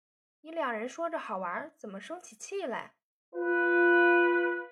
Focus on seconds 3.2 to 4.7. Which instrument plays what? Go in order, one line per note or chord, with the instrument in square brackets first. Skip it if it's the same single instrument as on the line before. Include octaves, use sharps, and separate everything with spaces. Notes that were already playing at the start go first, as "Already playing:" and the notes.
[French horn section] F4 [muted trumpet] B4